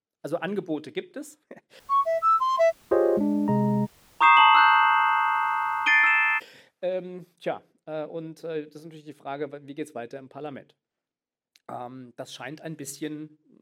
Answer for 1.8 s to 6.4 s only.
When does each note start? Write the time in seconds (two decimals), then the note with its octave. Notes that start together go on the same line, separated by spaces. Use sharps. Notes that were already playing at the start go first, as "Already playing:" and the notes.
1.89 C#6
2.05 E5
2.21 E6
2.39 C6
2.58 E5
2.91 F4 G4 G#4 C5 C#5 D#5
3.17 G#3 D4
3.48 C3 G#3 A#5
4.21 A#5 C#6 D#6 G6 C7 E7
4.37 A5 F#7
4.55 E6 F#6 G6
5.86 A6 C7 D7 D#7 G7
6.04 E6 E7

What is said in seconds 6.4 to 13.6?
ähm, tja, äh, und äh, das ist natürlich die Frage, wie geht es weiter im Parlament? Ähm, das scheint ein bisschen,